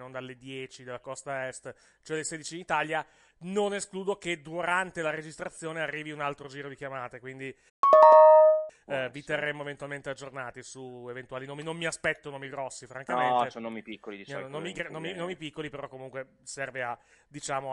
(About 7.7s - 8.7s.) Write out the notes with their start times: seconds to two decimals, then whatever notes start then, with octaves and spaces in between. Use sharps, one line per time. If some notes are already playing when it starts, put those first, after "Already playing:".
7.83 C#6
7.93 D#5
8.03 A#5
8.12 D#5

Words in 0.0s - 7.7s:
onda alle 10 della costa est, cioè alle 16 in Italia. Non escludo che durante la registrazione arrivi un altro giro di chiamate, quindi